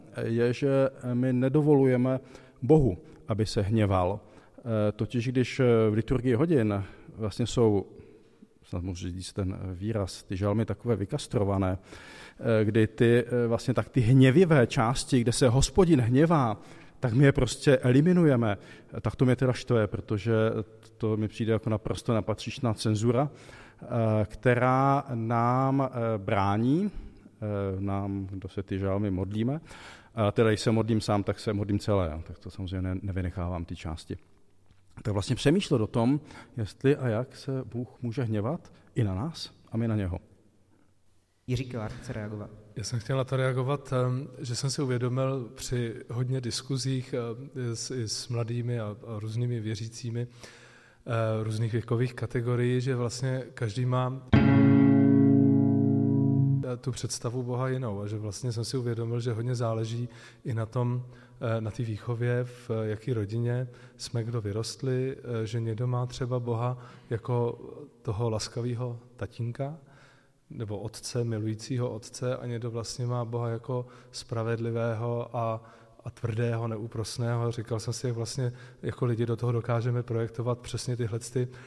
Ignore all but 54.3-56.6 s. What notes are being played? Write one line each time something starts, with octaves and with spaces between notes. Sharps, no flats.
A2 C#3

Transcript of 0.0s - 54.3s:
je, že my nedovolujeme Bohu, aby se hněval. E, totiž když v liturgii hodin vlastně jsou, snad můžu říct ten výraz, ty žalmy takové vykastrované, kdy ty vlastně tak ty hněvivé části, kde se hospodin hněvá, tak my je prostě eliminujeme. Tak to mě teda štve, protože to mi přijde jako naprosto nepatřičná cenzura, eh, která nám eh, brání, nám, kdo se ty žálmy modlíme, a teda když se modlím sám, tak se modlím celé, tak to samozřejmě nevynechávám ty části. Tak vlastně přemýšlet o tom, jestli a jak se Bůh může hněvat i na nás a my na něho. Jiří Kilár chce reagovat. Já jsem chtěl na to reagovat, ehm, že jsem si uvědomil při hodně diskuzích ehm, s, s mladými a, a různými věřícími, eh, různých věkových kategorií, že vlastně každý má